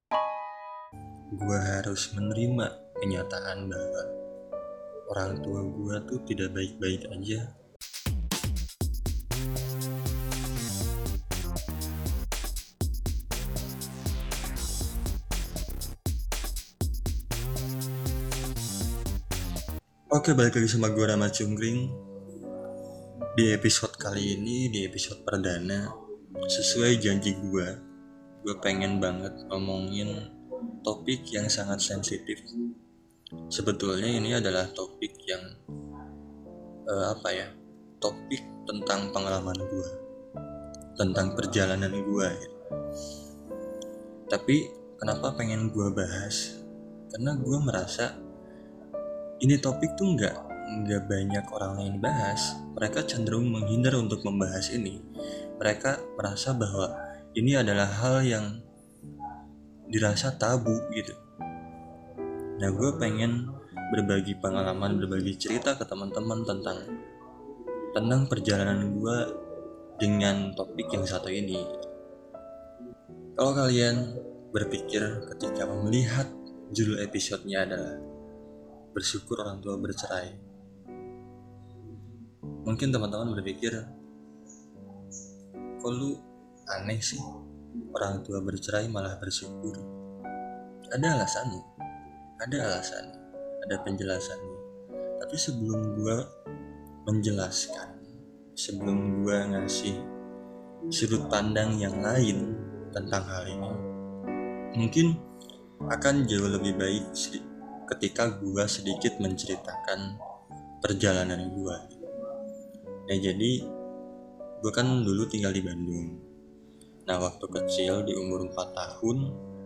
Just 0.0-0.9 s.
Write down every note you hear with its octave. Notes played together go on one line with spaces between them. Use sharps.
D#5 G#5 A5 B5 C#6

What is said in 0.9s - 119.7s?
Gua harus menerima kenyataan bahwa orang tua gua tuh tidak baik-baik aja Oke balik lagi sama gue Rama Cungkring Di episode kali ini Di episode perdana Sesuai janji gue Gue pengen banget ngomongin Topik yang sangat sensitif. Sebetulnya ini adalah topik yang uh, Apa ya Topik tentang pengalaman gue Tentang perjalanan gue ya. Tapi kenapa pengen gue bahas? Karena gue merasa ini topik tuh nggak nggak banyak orang lain bahas. Mereka cenderung menghindar untuk membahas ini. Mereka merasa bahwa ini adalah hal yang dirasa tabu gitu. Nah gue pengen berbagi pengalaman, berbagi cerita ke teman-teman tentang tentang perjalanan gue dengan topik yang satu ini. Kalau kalian berpikir ketika melihat judul episodenya adalah bersyukur orang tua bercerai. Mungkin teman-teman berpikir, kok lu aneh sih orang tua bercerai malah bersyukur. Ada alasannya, ada alasannya, ada penjelasannya. Tapi sebelum gua menjelaskan, sebelum gua ngasih sudut pandang yang lain tentang hal ini, mungkin akan jauh lebih baik ketika gue sedikit menceritakan perjalanan gue. Nah jadi gue kan dulu tinggal di Bandung. Nah waktu kecil di umur 4 tahun